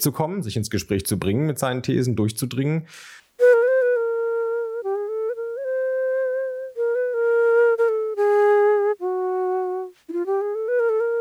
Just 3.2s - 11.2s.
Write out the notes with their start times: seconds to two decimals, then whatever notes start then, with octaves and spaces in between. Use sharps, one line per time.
3.40 B4
3.53 A#4
3.63 B4
3.68 C5
3.82 B4
3.96 A#4
4.83 G4
4.96 G#4
5.08 A4
5.30 B4
5.36 A#4
5.57 C#5
5.65 C5
6.77 A#4
6.95 B4
7.14 A#4
7.78 A#4
7.89 A4
8.16 G#4
9.01 F#4
10.09 E4
10.13 F4
10.26 G4
10.41 G#4
10.55 A4
10.68 B4
10.80 A#4
10.89 A4
11.00 A#4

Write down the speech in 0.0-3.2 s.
zu kommen, sich ins Gespräch zu bringen, mit seinen Thesen durchzudringen.